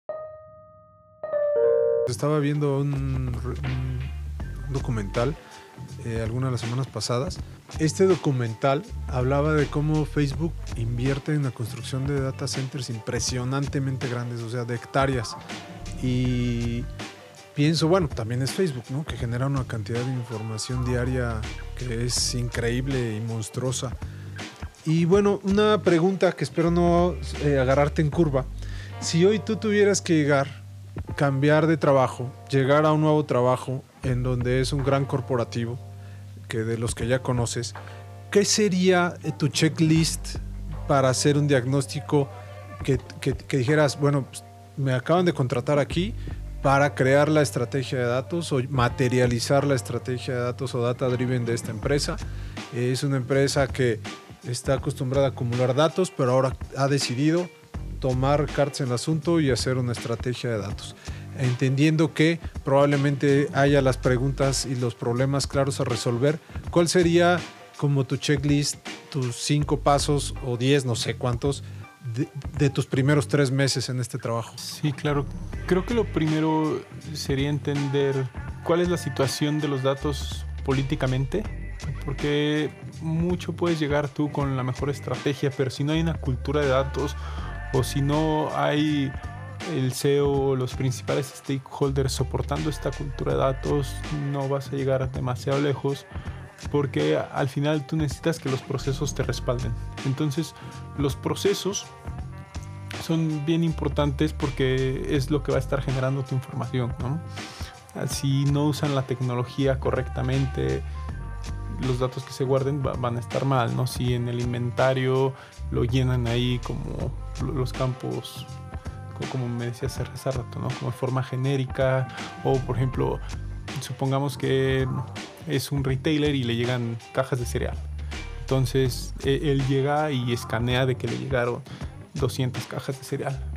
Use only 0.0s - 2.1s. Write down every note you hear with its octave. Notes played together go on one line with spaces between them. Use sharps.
D#5
D#5
D5
A#4
C5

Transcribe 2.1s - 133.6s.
Estaba viendo un, documental eh, algunas de las semanas pasadas. Este documental hablaba de cómo Facebook invierte en la construcción de data centers impresionantemente grandes, o sea, de hectáreas. Y pienso, bueno, también es Facebook, ¿no? Que genera una cantidad de información diaria que es increíble y monstruosa. Y bueno, una pregunta que espero no eh, agarrarte en curva. Si hoy tú tuvieras que llegar, cambiar de trabajo, llegar a un nuevo trabajo en donde es un gran corporativo, que de los que ya conoces, ¿qué sería eh, tu checklist para hacer un diagnóstico que, que dijeras, bueno, pues, me acaban de contratar aquí, para crear la estrategia de datos o materializar la estrategia de datos o data driven de esta empresa. Es una empresa que está acostumbrada a acumular datos, pero ahora ha decidido tomar cartas en el asunto y hacer una estrategia de datos. Entendiendo que probablemente haya las preguntas y los problemas claros a resolver, ¿cuál sería como tu checklist, tus cinco pasos o diez, no sé cuántos, de, tus primeros tres meses en este trabajo? Sí, claro. Creo que lo primero sería entender cuál es la situación de los datos políticamente, porque mucho puedes llegar tú con la mejor estrategia, pero si no hay una cultura de datos o si no hay el CEO, los principales stakeholders soportando esta cultura de datos, no vas a llegar demasiado lejos porque al final tú necesitas que los procesos te respalden. Entonces, los procesos son bien importantes porque es lo que va a estar generando tu información, ¿no? Si no usan la tecnología correctamente, los datos que se guarden van a estar mal, ¿no? Si en el inventario lo llenan ahí como los campos, como me decías hace rato, ¿no? Como forma genérica, o por ejemplo, supongamos que es un retailer y le llegan cajas de cereal. Entonces e, él llega y escanea de que le llegaron 200 cajas de cereal.